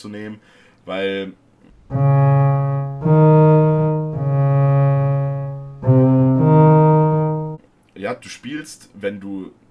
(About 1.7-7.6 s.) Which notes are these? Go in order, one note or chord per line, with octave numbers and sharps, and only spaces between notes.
C#3
D#3
C#3
C3
D#3